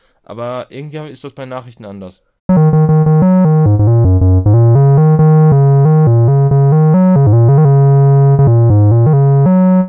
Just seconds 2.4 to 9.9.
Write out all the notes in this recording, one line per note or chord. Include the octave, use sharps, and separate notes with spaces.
F#3
D#3
D#3
D#3
D#3
F#3
D#3
G#2
G#2
A#2
F#2
F#2
G#2
A#2
C#3
D#3
D#3
C#3
D#3
A#2
C#3
C#3
D#3
F#3
C#3
G#2
A#2
C#3
D#3
C#3
C#3
A#2
G#2
A#2
D#3
C#3
F#3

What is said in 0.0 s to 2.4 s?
Aber irgendwie ist das bei Nachrichten anders.